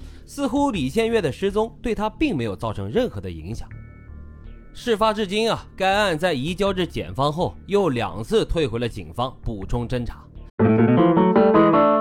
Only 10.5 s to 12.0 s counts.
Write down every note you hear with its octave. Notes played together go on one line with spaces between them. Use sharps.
G#2 A3
A#2
A2
A#2 A3
B2
E3 F3
F#3 A3
G3 A3
E3 G#3
A3 D4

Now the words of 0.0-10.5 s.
似乎李先月的失踪对他并没有造成任何的影响。事发至今啊，该案在移交至检方后，又两次退回了警方补充侦查，